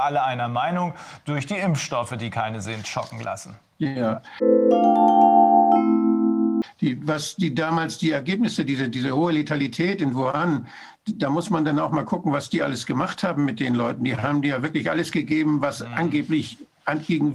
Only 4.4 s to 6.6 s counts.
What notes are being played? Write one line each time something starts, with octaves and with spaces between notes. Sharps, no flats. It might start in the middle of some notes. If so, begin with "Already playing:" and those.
Already playing: A3 C4 E4 A4 B4 C5
A3 D4 F4 F5
G5
A5
G5
F5
A3 C4 E4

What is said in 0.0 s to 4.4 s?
alle einer Meinung, durch die Impfstoffe, die keine sind, schocken lassen. Ja,